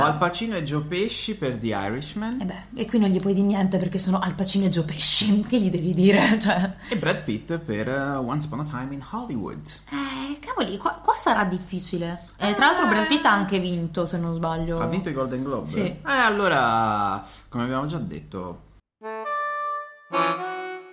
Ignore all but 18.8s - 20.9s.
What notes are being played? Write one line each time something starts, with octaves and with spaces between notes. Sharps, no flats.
A3
D5
E3 F3 C#4
F#4